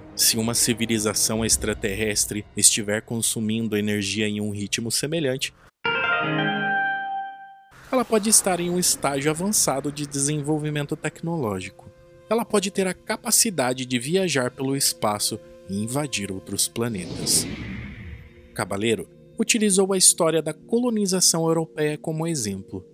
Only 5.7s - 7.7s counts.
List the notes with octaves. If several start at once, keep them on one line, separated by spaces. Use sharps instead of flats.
A#4
C5
F5
D#5
D#3 G#3 C#4
G5
G5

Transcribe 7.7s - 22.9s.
ela pode estar em um estágio avançado de desenvolvimento tecnológico. Ela pode ter a capacidade de viajar pelo espaço e invadir outros planetas. Cabaleiro utilizou a história da colonização europeia como exemplo.